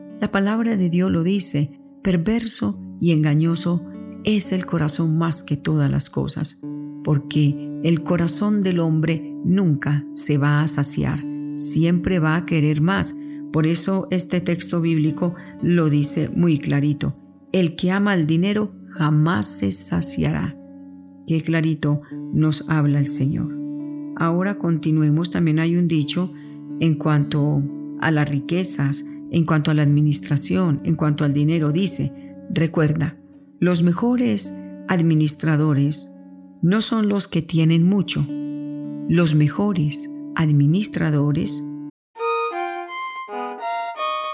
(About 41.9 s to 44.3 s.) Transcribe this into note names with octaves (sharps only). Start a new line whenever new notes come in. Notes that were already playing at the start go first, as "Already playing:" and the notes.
A#4 D#6
F4 G5
C6
G#3 B3
F5 A#5
D#5 C#6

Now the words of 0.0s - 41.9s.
La palabra de Dios lo dice, perverso y engañoso es el corazón más que todas las cosas, porque el corazón del hombre nunca se va a saciar, siempre va a querer más. Por eso este texto bíblico lo dice muy clarito. El que ama el dinero jamás se saciará. Qué clarito nos habla el Señor. Ahora continuemos, también hay un dicho en cuanto a las riquezas, en cuanto a la administración, en cuanto al dinero. Dice, recuerda, los mejores administradores no son los que tienen mucho. Los mejores administradores